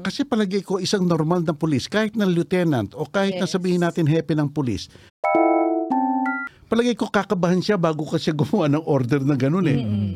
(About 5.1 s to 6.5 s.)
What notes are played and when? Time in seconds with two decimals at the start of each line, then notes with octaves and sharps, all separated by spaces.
5.24 D#5 F5 G5 B5 E6 C#7
5.35 E4 F4 A4 E5 F#5
5.90 C4 C#4 G5 A5
6.26 F6 B6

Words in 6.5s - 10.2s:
palagay ko kakabahan siya bago ka siya gumawa ng order na gano'n eh.